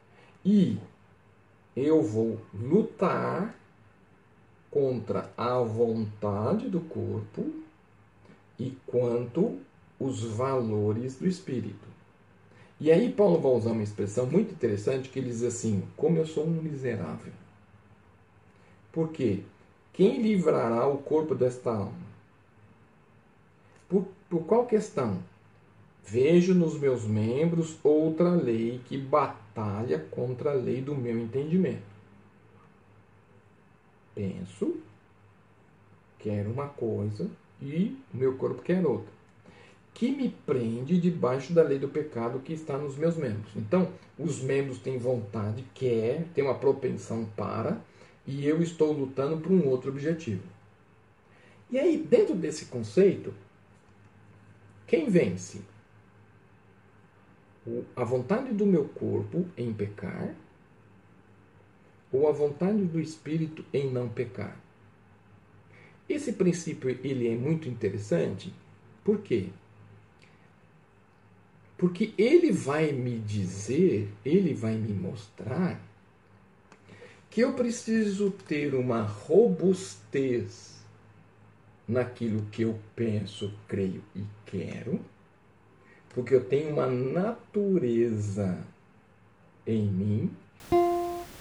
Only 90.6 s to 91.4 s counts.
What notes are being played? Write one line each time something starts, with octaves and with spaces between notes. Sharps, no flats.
F4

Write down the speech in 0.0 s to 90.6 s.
e eu vou lutar contra a vontade do corpo e quanto os valores do espírito. E aí Paulo vai usar uma expressão muito interessante que ele diz assim: como eu sou um miserável. Por quê? Quem livrará o corpo desta alma? Por, por qual questão? Vejo nos meus membros outra lei que batalha contra a lei do meu entendimento. Penso, quero uma coisa e o meu corpo quer outra. Que me prende debaixo da lei do pecado que está nos meus membros. Então, os membros têm vontade, quer, têm uma propensão para, e eu estou lutando por um outro objetivo. E aí, dentro desse conceito, quem vence? A vontade do meu corpo em pecar ou a vontade do espírito em não pecar? Esse princípio ele é muito interessante. Por quê? Porque ele vai me dizer, ele vai me mostrar que eu preciso ter uma robustez naquilo que eu penso, creio e quero, porque eu tenho uma natureza em mim